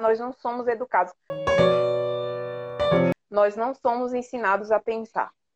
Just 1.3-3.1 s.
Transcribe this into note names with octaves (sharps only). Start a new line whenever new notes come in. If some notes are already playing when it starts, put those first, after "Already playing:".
Already playing: D#3 C#5
C#5
B2 D5
D5
C3 F3 C#5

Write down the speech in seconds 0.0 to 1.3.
Nós não somos educados,